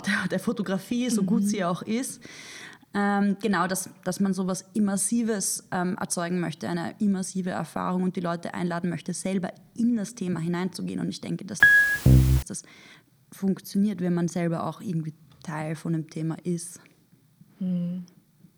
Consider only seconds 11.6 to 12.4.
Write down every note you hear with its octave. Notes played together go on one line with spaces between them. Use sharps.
G#6
C2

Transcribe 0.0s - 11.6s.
der, der Fotografie, so mhm. gut sie auch ist. Ähm, genau, dass, dass man so was Immersives ähm, erzeugen möchte, eine immersive Erfahrung und die Leute einladen möchte, selber in das Thema hineinzugehen. Und ich denke, dass